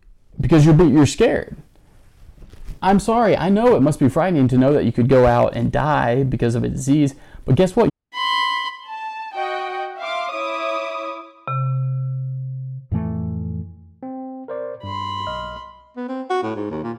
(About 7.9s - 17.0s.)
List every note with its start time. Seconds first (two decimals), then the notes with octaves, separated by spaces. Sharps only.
8.14 B5 C6
8.88 A5
9.35 F#4 D#5 F#5 G5
9.98 E5 F5 C6 D6
10.34 E4 C#5 E5 D6 D#6
11.48 C3
12.92 F2 A2 E3 A3
14.03 C4
14.48 A#4 C5 D5
14.83 G2 B5 C6
15.27 B1 D#5 F6
15.97 B3
16.08 C4
16.30 F#4
16.43 A2
16.56 G#2
16.71 D#2
16.84 A#2